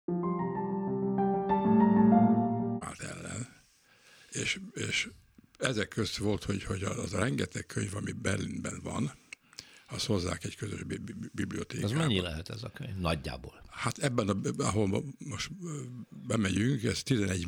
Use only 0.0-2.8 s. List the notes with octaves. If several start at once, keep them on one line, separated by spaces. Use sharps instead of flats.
F3
G3 C6
C3 A#5
G3 A5
G3
C3
G3
G3 G5
G3
G3 A5
A2
G3 A#5
A2 A5
A#2 F5
G3
A#2
G3